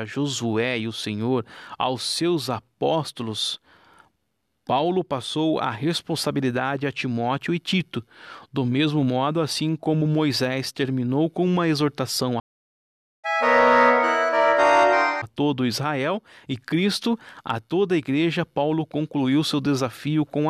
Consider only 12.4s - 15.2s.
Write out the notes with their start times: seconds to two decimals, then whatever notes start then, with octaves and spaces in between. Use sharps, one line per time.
13.25 E5 G#5
13.42 B3 A#4 C#5 D#5 E5 F#5
14.03 E4 F#6
14.32 E4 A#4 D5
14.58 D4 F#4 F5 A#5 D#6 G6
14.92 G5 C6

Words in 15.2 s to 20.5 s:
a todo Israel e Cristo a toda a igreja, Paulo concluiu seu desafio com